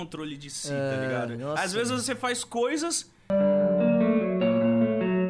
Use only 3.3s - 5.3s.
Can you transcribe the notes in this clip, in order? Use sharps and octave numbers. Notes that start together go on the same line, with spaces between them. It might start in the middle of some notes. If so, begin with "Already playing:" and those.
Already playing: G3 D5
D3
F#2
A#3
A3
F#3
A#2 C#5
A#2
A3
F#3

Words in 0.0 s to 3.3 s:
controle de si, tá É, ligado? nossa. Às vezes você faz coisas